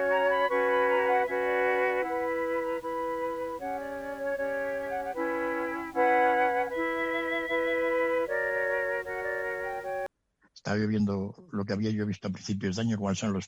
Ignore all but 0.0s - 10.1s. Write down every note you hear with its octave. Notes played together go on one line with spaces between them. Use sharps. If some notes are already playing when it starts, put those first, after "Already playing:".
Already playing: C#4 F#4 C#5
A#5
B5
C#4 F#4 B4 C#6
B5
A#5
E5
F#5
C#4 F#4 B4 E5
E5
D5
D5
D5
E4 B4 F#5
B5
A#5
E4 B4 B5
C#4 G4 C#5 F#5
D5
D5
C#5
C#4 G4 C#5 D5
E5
E5
F#5
F#5
C#4 E4 B4 G5
C#4 E4 B4 F#5
F#5
E4 B4 E5
E4 B4
F#4 A#4 C#5 D5
D5
F#4 A#4 C#5 F#5
D5
F#5
G5
F#4 C#5 G5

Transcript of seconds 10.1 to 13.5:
Estaba yo viendo lo que había yo visto a principios de año, cuáles son los